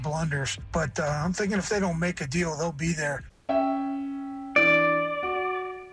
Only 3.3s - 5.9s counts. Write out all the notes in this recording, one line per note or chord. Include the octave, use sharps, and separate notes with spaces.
C#4 E5 G5
E3 D4 D5
F#4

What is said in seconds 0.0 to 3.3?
blunders. But uh, I'm thinking if they don't make a deal, they'll be there.